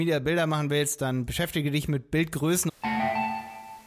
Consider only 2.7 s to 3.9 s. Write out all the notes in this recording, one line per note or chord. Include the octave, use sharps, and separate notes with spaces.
A3 F#5 A5
E5 G5
A5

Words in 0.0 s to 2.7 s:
Media Bilder machen willst, dann beschäftige dich mit Bildgrößen